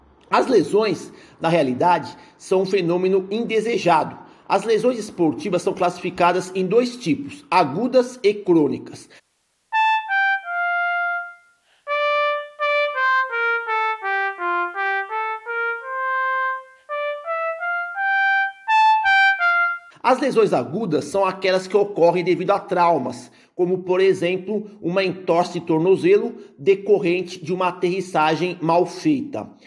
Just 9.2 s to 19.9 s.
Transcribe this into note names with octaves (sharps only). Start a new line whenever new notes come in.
A5
G5
F5
D5
D5
C5
A#4
A4
G4
F4
G4
A4
A#4
C5
D5
E5
F5
G5
A5
G5
F5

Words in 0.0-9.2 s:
As lesões, na realidade, são um fenômeno indesejado. As lesões esportivas são classificadas em dois tipos, agudas e crônicas.